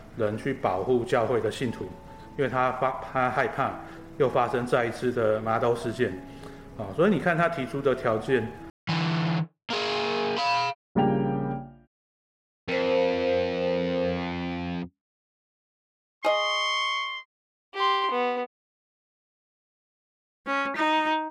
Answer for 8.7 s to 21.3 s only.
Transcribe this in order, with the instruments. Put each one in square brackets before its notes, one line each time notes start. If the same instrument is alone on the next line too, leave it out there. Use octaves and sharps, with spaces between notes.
[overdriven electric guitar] D3 E3
A#3 G#4
F5 B5
[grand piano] A#1 C#3 G3 A#3 G5 F7
[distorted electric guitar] F2 [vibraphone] A#4 C5
[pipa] G#4 D#5 [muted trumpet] C6 [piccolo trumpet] C#6
[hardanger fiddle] G4 C6
B3
[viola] C#4
D#4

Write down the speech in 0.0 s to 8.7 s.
人去保护教会的信徒，因为他发他害怕又发生再一次的麻豆事件，啊，所以你看他提出的条件